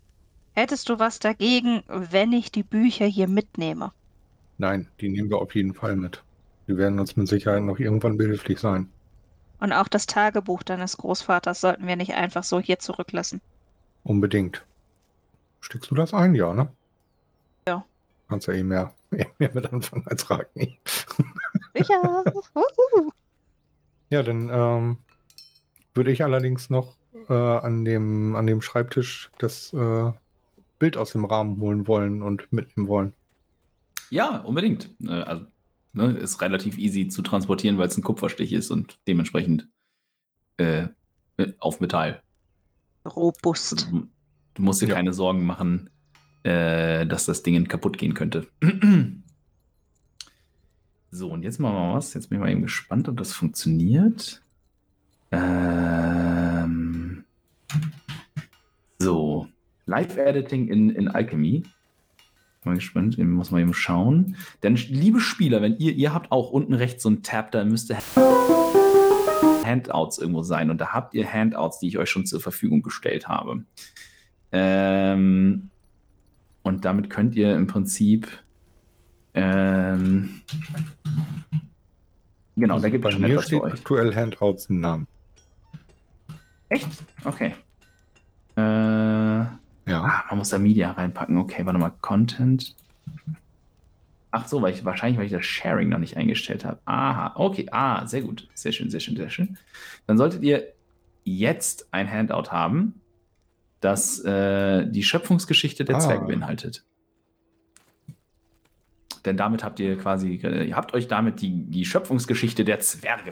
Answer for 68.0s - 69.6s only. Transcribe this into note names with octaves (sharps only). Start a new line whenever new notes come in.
C4
B4
E4
G4
G4
G#4
D#5
D#4